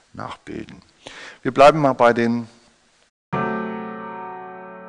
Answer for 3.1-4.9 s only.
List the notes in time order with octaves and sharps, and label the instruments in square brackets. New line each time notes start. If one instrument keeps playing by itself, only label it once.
[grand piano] C3 F#3 A3 D6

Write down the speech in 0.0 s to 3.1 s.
nachbilden. Wir bleiben mal bei den